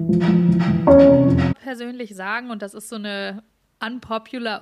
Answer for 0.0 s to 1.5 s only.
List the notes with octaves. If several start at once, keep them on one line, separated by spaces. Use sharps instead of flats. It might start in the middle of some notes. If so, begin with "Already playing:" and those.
Already playing: E3
F3
F3
E3
E3
E2 C#4 C#5
C3
F2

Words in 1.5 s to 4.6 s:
persönlich sagen, und das ist so eine unpopular